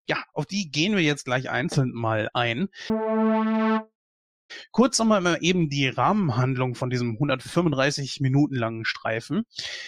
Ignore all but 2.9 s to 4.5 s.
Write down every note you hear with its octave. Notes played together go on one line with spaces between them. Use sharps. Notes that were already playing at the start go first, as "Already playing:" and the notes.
Already playing: A3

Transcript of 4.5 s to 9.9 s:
Kurz nochmal eben die Rahmenhandlung von diesem 135 Minuten langen Streifen.